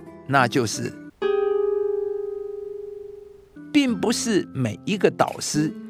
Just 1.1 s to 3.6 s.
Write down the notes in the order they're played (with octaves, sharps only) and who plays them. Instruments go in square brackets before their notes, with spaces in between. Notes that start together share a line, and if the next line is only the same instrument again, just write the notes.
[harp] G4 G#4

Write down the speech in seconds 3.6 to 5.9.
并不是每一个导师